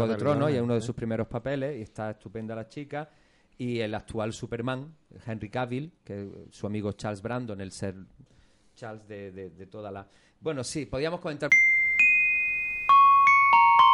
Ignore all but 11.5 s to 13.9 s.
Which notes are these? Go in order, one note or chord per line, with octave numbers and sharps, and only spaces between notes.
C7
D#7
C#6
C#7
A#5
C6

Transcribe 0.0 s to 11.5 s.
de Natalie Tronos y es uno de ¿eh? sus primeros papeles y está estupenda la chica y el actual Superman Henry Cavill que su amigo Charles Brandon el ser Charles de, de- de toda la bueno sí podíamos comentar